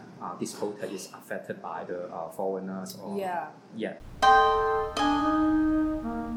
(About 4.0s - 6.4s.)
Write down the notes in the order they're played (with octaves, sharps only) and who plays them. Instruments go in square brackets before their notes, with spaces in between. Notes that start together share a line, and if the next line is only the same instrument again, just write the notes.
[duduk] A4 [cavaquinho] D#5 G5 C6
[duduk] D4 [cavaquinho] D#5 G#5
[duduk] D#4
A#3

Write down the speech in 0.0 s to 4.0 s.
uh, this protest is affected by the uh, foreigners or Yeah. yeah.